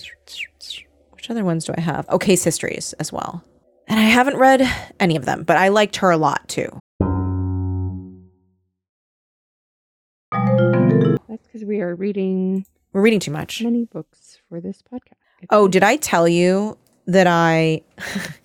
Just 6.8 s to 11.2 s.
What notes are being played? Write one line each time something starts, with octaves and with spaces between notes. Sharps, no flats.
F#2
B2 F3 G3 G#3
C5
F4
D3 E3 F3 G3 B3 C4
A4 A#4
E4 G#4